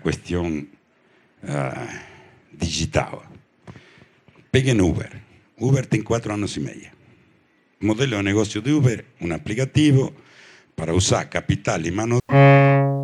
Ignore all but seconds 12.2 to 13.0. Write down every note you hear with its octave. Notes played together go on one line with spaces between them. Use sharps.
C#3